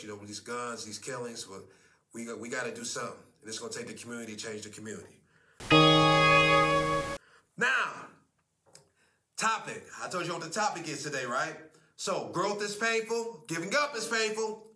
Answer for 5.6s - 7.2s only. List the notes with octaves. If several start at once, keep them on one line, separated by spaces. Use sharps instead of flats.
D#3 G#4 C#5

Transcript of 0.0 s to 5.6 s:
You know, with these guns, these killings. But we got, we got to do something, and it's going to take the community to change the community.